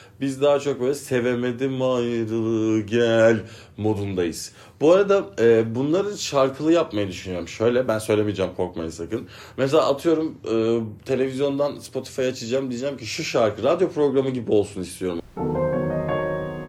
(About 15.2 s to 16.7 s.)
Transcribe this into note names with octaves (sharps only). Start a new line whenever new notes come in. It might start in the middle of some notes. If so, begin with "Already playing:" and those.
E2 D#3 F#3 A4
C5
E2 D#3 F#3 C#5
D#5
D#3 F#3 C#5